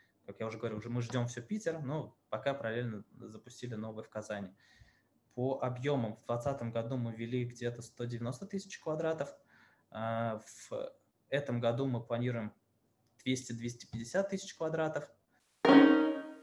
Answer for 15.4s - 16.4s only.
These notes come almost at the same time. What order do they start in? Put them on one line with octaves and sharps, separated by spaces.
A#4 C#4 D#4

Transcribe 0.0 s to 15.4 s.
Как я уже говорил, уже мы ждем все Питер, но пока параллельно запустили новый в Казани. По объемам в 2020 году мы ввели где-то 190 тысяч квадратов. А, в этом году мы планируем 200-250 тысяч квадратов.